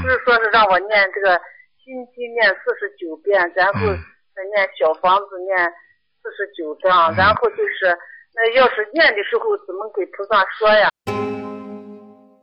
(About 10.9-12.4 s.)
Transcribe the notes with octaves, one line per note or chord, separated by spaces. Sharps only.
G#3 C4